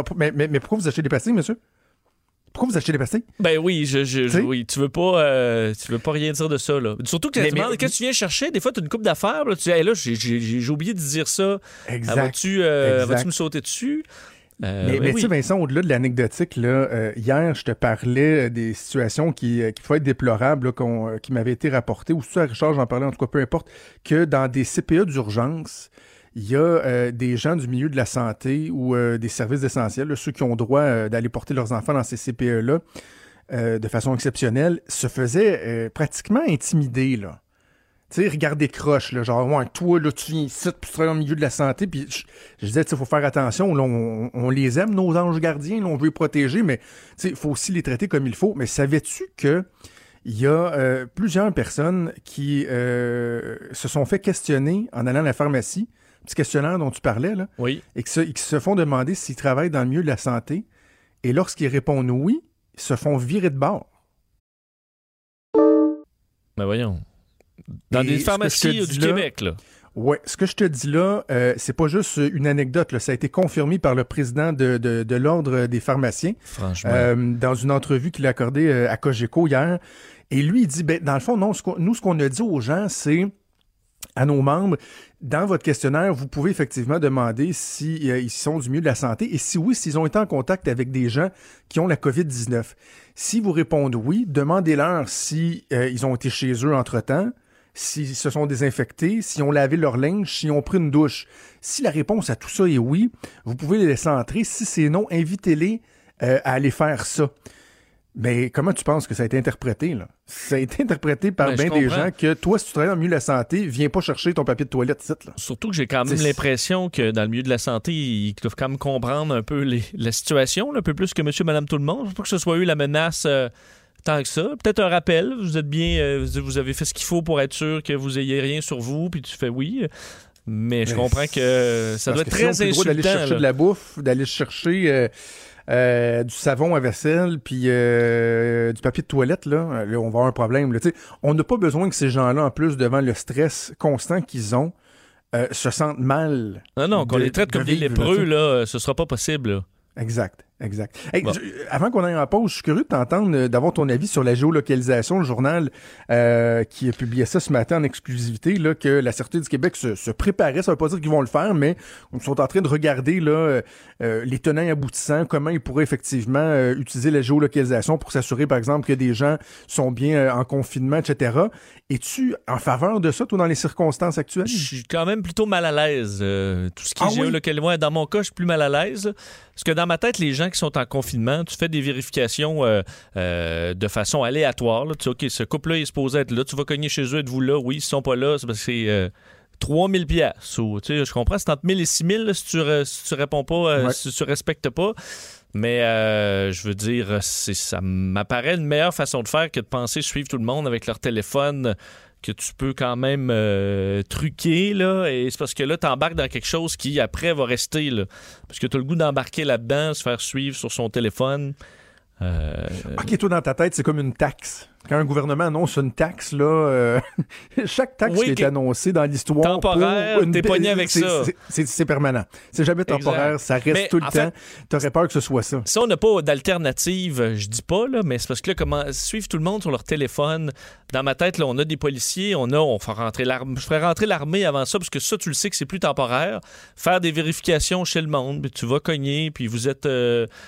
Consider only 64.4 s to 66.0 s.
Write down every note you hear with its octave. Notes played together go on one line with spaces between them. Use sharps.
D#4 A4 D5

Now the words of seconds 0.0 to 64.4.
Mais, mais, mais pourquoi vous achetez des pastilles, monsieur? Pourquoi vous achetez des pastilles? Ben oui, je, je- oui, tu veux pas, euh, tu veux pas rien dire de ça là. Surtout que Mais- tu demandes, mais- que tu viens chercher? Des fois, tu as une coupe d'affaires, là, tu dis, Hey, là, j'ai- oublié de dire ça. Exact. Vas-tu euh, vas-tu me sauter dessus? Euh, mais oui, mais tu sais, Vincent, au-delà de l'anecdotique, là, euh, hier, je te parlais euh, des situations qui, euh, qui pouvaient être déplorables, là, qui m'avaient été rapportées, ou ça, Richard, j'en parlais, en tout cas, peu importe, que dans des CPE d'urgence, il y a euh, des gens du milieu de la santé ou euh, des services essentiels, là, ceux qui ont droit d'aller porter leurs enfants dans ces CPE-là, euh, de façon exceptionnelle, se faisaient euh, pratiquement intimider, là. Tu sais, regarder croche, là, genre, ouais, toi, là, tu viens ici, puis tu travailles au milieu de la santé, puis je, je disais, tu sais, faut faire attention, là, on, on les aime, nos anges gardiens, là, on veut les protéger, mais, tu sais, il faut aussi les traiter comme il faut. Mais savais-tu que il y a euh, plusieurs personnes qui euh, se sont fait questionner en allant à la pharmacie, petit questionnaire dont tu parlais, là, Oui. et qui se, et qui se font demander s'ils travaillent dans le milieu de la santé, et lorsqu'ils répondent oui, ils se font virer de bord.